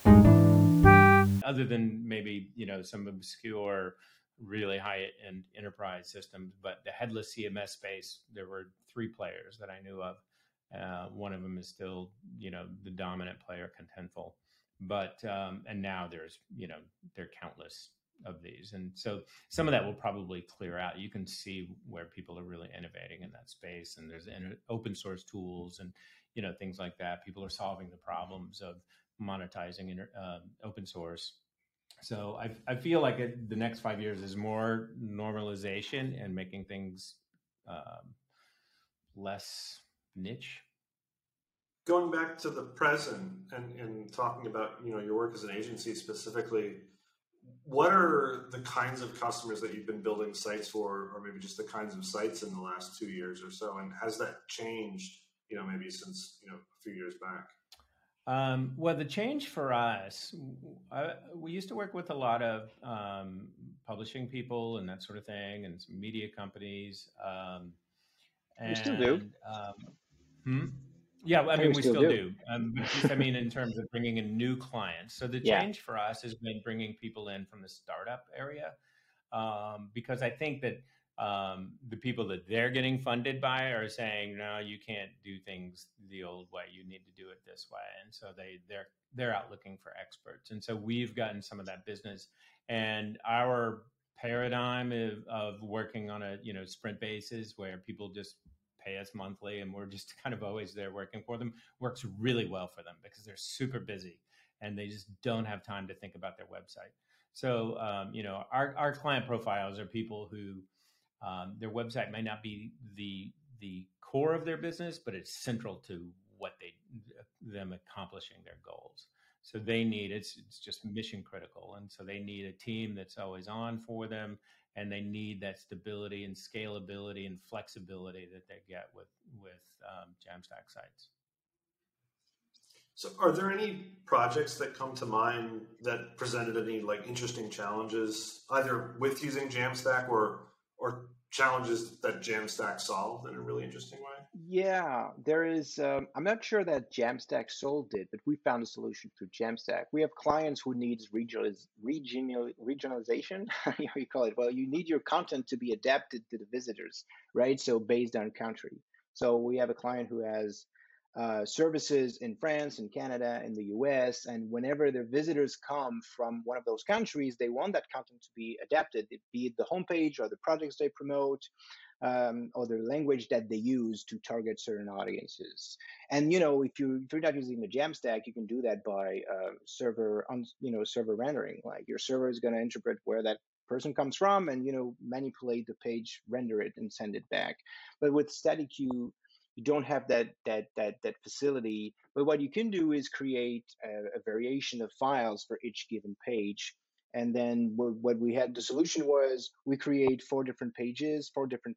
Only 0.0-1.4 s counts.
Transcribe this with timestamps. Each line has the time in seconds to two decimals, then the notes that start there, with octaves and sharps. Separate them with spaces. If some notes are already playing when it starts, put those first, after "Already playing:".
0.05 A1 D2 G2 G#3 D#4
0.25 G#2 E3 D4
0.83 G2 G4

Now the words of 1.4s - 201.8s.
other than maybe you know some obscure really high end enterprise systems but the headless cms space there were three players that i knew of. Uh, one of them is still you know the dominant player contentful. But um, and now there's you know there are countless of these. And so some of that will probably clear out. You can see where people are really innovating in that space and there's open source tools and you know things like that. People are solving the problems of monetizing inter, uh, open source so I, I feel like it, the next five years is more normalization and making things um, less niche. Going back to the present and, and talking about you know your work as an agency specifically what are the kinds of customers that you've been building sites for or maybe just the kinds of sites in the last two years or so? And has that changed you know maybe since you know a few years back um, well the change for us I, we used to work with a lot of um, publishing people and that sort of thing and some media companies um, and, you still do um, hmm? Yeah, I mean, we still, still do. do. Um, just, I mean, in terms of bringing in new clients. So the change yeah. for us has been bringing people in from the startup area um, because I think that um, the people that they're getting funded by are saying, no, you can't do things the old way. You need to do it this way. And so they they're they're out looking for experts. And so we've gotten some of that business. And our paradigm of, of working on a you know sprint basis where people just pay us monthly and we're just kind of always there working for them works really well for them because they're super busy and they just don't have time to think about their website. So, um, you know, our, our client profiles are people who um, their website may not be the the core of their business, but it's central to what they them accomplishing their goals. So they need it's it's just mission critical, and so they need a team that's always on for them and they need that stability and scalability and flexibility that they get with with um, Jamstack sites. So, are there any projects that come to mind that presented any like interesting challenges, either with using Jamstack or or challenges that Jamstack solved in a really interesting way? Yeah, there is. Um, I'm not sure that Jamstack solved it, but we found a solution through Jamstack. We have clients who needs regional, regional regionalization. you call it? Well, you need your content to be adapted to the visitors, right? So based on country. So we have a client who has uh, services in France, in Canada, in the US. And whenever the visitors come from one of those countries, they want that content to be adapted, be it the homepage or the projects they promote. Um, or the language that they use to target certain audiences. And you know, if you if you're not using the Jamstack, you can do that by uh, server on you know server rendering. Like your server is going to interpret where that person comes from and you know manipulate the page, render it, and send it back. But with static queue, you don't have that that that that facility. But what you can do is create a, a variation of files for each given page. And then what we had, the solution was we create four different pages, four different